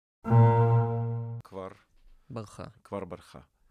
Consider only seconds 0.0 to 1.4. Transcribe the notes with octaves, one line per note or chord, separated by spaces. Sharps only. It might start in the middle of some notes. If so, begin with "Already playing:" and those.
A#2